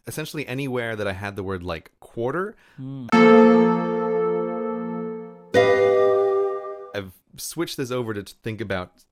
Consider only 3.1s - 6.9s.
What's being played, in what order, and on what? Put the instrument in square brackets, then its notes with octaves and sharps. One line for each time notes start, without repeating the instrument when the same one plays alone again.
[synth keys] F3 A#3 A4
[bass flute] G4 [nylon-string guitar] B4 D#5 F5